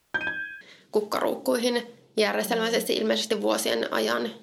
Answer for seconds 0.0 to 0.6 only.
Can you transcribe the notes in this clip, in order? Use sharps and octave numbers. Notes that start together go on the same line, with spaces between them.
G6
D#7
G#6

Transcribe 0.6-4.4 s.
kukkaruukkuihin järjestelmällisesti ilmeisesti vuosien ajan.